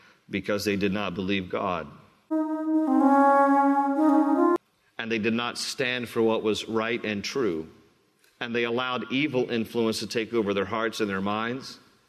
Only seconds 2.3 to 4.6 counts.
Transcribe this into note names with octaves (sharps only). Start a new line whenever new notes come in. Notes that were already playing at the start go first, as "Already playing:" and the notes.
Already playing: D#4
D#4
C4
C#4
D#4
C#4
D#4
F4